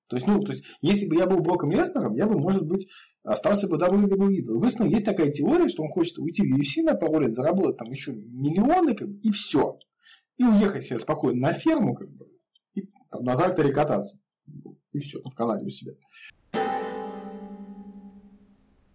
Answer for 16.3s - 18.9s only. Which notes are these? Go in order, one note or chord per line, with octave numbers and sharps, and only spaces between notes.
G3 G#3 C4 A4 B4 G5